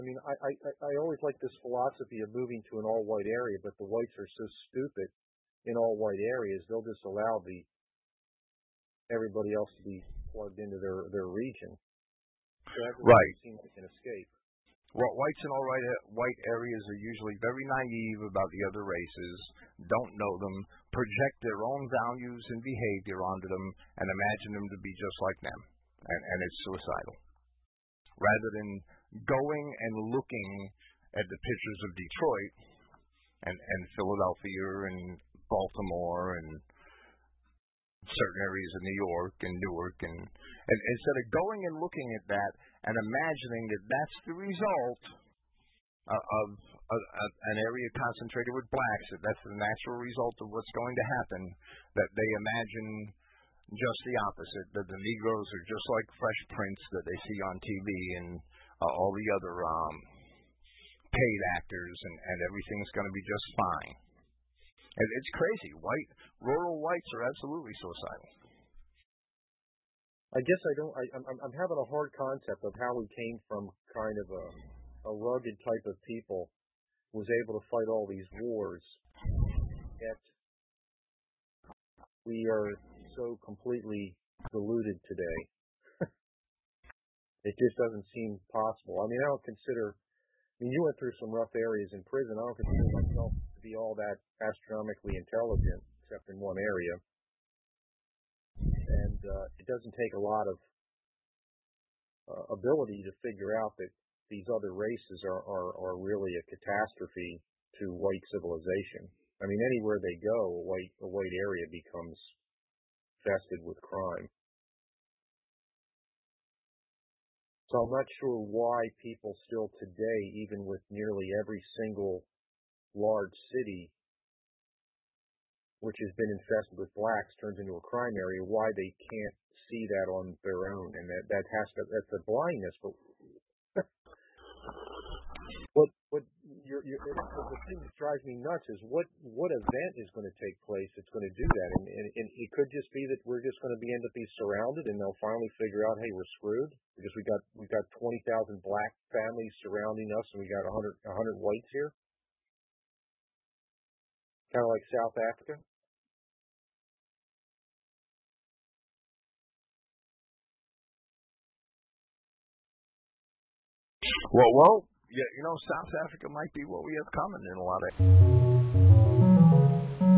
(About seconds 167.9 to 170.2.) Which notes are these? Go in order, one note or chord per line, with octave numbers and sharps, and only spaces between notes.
F#2
B2
B2
F#2
A2
B2
F#3
E3
C#3
F#3